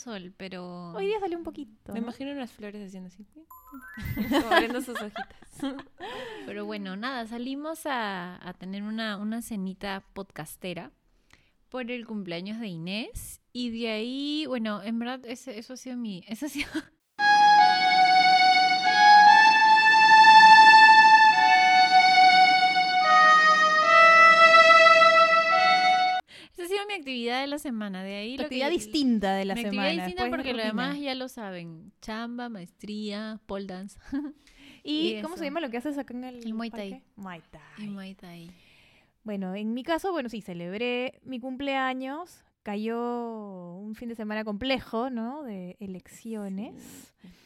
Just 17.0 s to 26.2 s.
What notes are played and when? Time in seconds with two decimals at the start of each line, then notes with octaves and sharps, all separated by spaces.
17.21 G#5
17.62 F#5
18.87 G#5
19.29 A5
19.70 A5
21.38 F#5
23.04 D#5
23.86 E5
25.53 F#5